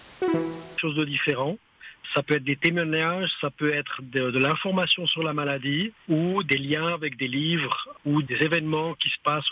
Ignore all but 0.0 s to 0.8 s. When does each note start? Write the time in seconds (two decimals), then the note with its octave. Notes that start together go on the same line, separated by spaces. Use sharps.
0.22 F#4
0.28 E4
0.34 E3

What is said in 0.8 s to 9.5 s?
chose de différent. Ça peut être des témoignages, ça peut être de, de l'information sur la maladie ou des liens avec des livres ou des événements qui se passent